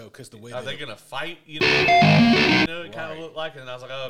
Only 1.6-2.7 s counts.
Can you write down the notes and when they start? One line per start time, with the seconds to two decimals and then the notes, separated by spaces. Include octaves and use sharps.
1.62 F#4 A4
1.88 F5
2.02 D#3 G#3
2.19 A#3
2.33 F#4 A4
2.49 F#3 D#4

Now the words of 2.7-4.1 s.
know, it kind of looked like." And I was like, "Oh,